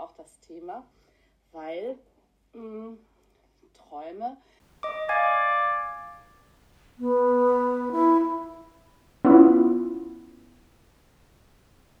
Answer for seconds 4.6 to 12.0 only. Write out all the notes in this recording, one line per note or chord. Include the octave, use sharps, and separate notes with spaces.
D#5 D6
D5 F5 G#5 G#6
B3
E4
B3 C#4 E4 F4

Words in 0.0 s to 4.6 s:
auch das Thema, weil mh, hm, Träume